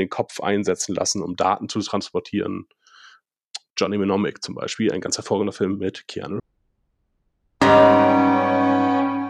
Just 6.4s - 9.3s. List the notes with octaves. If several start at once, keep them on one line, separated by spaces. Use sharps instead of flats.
G#2 G3 B3 C#4 D#4 G5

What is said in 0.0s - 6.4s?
den Kopf einsetzen lassen, um Daten zu transportieren. Johnny Mnemonic zum Beispiel, ein ganz hervorragender Film mit Keanu